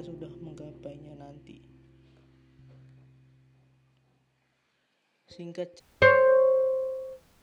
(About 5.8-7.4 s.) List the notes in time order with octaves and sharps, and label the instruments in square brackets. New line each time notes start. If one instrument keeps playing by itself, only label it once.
[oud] C5 C#5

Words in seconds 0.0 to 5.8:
sudah menggapainya nanti. Singkat